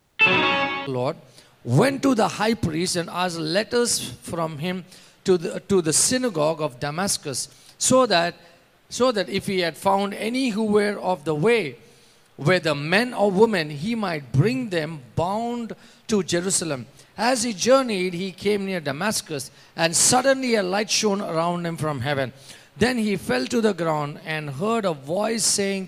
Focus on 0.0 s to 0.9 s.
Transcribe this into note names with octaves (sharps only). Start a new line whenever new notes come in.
A4
F#3
B3
D#4
C#4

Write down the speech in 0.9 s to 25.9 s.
Lord, went to the high priest and asked letters from him to the, to the synagogue of Damascus, so that, so that if he had found any who were of the way, whether men or women, he might bring them bound to Jerusalem. As he journeyed, he came near Damascus, and suddenly a light shone around him from heaven. Then he fell to the ground and heard a voice saying